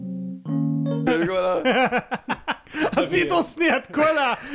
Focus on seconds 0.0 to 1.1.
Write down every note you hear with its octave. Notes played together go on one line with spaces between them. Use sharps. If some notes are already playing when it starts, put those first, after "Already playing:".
Already playing: C3 F#3 C4
D#3 A#3 C#4
C#5
A#4